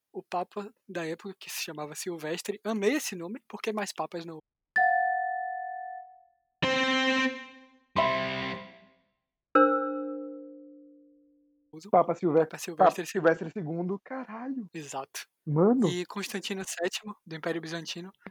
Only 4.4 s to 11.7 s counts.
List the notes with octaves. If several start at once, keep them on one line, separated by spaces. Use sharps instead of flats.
F5 F#5 A6
C4 C5
G3 C4 E5 B5 C6
D4 A#4 C5 E6